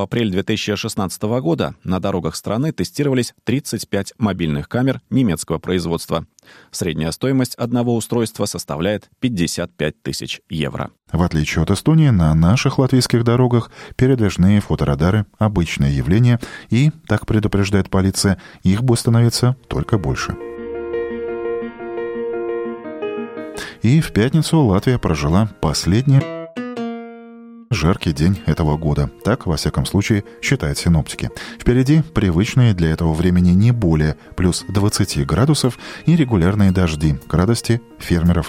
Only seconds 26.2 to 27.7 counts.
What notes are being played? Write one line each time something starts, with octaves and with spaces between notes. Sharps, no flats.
E3
B3
A#3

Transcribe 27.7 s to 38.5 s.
жаркий день этого года. Так, во всяком случае, считают синоптики. Впереди привычные для этого времени не более плюс 20 градусов и регулярные дожди к радости фермеров